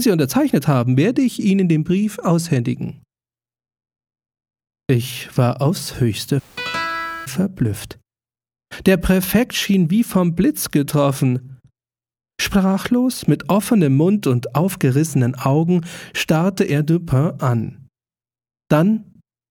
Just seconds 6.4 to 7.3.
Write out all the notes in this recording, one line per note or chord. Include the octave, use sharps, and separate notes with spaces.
B4
E5
E4